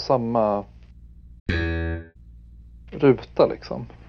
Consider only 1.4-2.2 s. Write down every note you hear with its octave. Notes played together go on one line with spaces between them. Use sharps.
E2